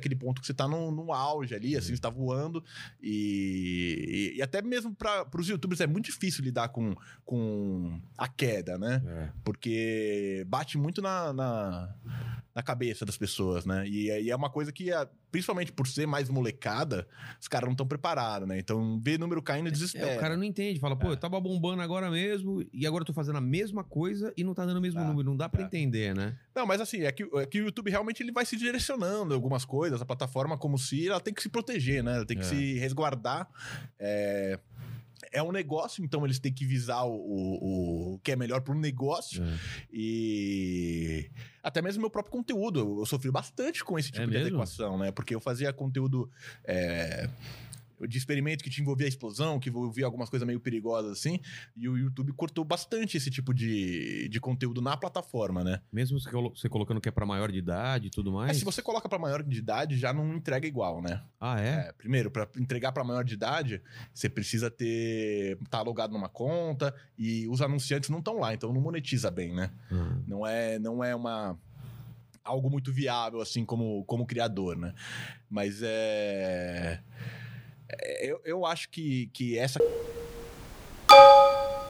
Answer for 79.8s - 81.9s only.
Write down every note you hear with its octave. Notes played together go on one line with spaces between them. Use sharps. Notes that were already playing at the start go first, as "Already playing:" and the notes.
Already playing: A#4
C#5 G#5 D#6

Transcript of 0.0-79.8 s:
aquele ponto que você tá no, no auge ali, assim, você tá voando. E, e, e até mesmo para os youtubers é muito difícil lidar com, com a queda, né? É. porque bate muito na, na, na cabeça das pessoas, né? E, é- e é uma coisa que, é- principalmente por ser mais molecada, os caras não estão preparados, né? Então, ver número caindo desespera. É, o cara não entende, fala, pô, eu tava bombando agora mesmo e agora eu tô fazendo a mesma coisa e não tá dando o mesmo É, número. Não dá pra é. entender, né? Não, mas assim, é que, é que o YouTube realmente ele vai se direcionando algumas coisas, a plataforma como se ela tem que se proteger, né? Ela tem que É. se resguardar. É... é um negócio, então eles têm que visar o, o, o que é melhor para o negócio. É. E até mesmo meu próprio conteúdo. Eu, eu sofri bastante com esse tipo É de mesmo? adequação, né? Porque eu fazia conteúdo. é, de experimento que te envolvia a explosão, que envolvia algumas coisas meio perigosas assim. E o YouTube cortou bastante esse tipo de, de conteúdo na plataforma, né? Mesmo você colo- você colocando que é pra maior de idade e tudo É, mais. se você coloca pra maior de idade, já não entrega igual, né? Ah, é? É, primeiro, para entregar para maior de idade, você precisa ter tá logado numa conta e os anunciantes não estão lá, então não monetiza bem, né? Ah. Não é, não é uma algo muito viável assim como, como criador, né? Mas é, é- eu, eu acho que, que essa